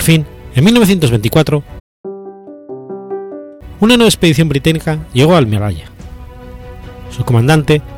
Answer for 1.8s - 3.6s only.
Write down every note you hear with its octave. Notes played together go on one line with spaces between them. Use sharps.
G3
G4
D4
C3
G3
G4
D4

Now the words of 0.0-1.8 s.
fin, en 1924,